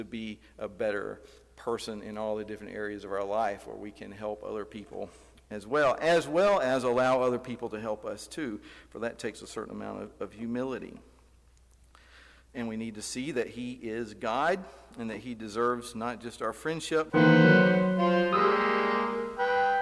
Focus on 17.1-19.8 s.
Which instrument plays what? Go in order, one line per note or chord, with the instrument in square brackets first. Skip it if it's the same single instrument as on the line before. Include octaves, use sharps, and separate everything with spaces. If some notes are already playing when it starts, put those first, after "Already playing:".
[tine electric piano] D#3 E3 A#3 [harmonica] B4 C5 F#5
[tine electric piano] F#3
[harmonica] F4 C5
[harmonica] G3 G#3 A#3 [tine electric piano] D#6 E6
[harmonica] B4 G5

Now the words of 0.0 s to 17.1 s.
be a better person in all the different areas of our life where we can help other people as well, as well as allow other people to help us too, for that takes a certain amount of, of humility. And we need to see that He is God and that He deserves not just our friendship,